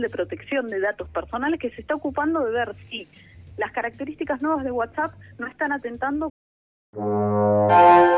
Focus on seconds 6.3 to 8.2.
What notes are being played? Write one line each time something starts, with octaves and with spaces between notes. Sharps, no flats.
G#2
F4 C5 G5 A5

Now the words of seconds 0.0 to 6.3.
de Protección de Datos Personales, que se está ocupando de ver si las características nuevas de WhatsApp no están atentando